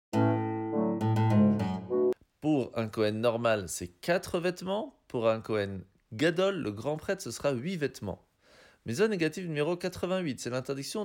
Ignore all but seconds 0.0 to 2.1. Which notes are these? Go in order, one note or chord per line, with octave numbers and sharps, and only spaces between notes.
A2 E3 A3 C#4
D3 F#3 A3
A2
A2
D2 G#2 C#3 G#3
F#2
B2 A3 D4 F#4